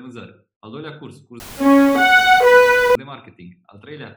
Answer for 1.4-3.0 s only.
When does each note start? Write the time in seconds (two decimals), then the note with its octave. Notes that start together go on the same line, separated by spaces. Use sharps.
1.59 C#4
1.98 F#5
2.43 B4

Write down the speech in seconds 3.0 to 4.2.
de marketing. Al treilea,